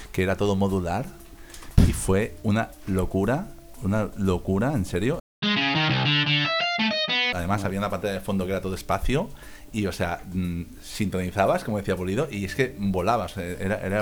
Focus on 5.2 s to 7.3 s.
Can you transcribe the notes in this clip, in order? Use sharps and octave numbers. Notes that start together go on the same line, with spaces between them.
G#3
C#3
D#3
C2
D3
D3
E5
F5
A3
D#5
B3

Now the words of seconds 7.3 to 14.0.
Además había una pantalla de fondo que era todo espacio y, o sea, mm, sintonizabas, como decía Pulido, y es que volabas, eh, era, era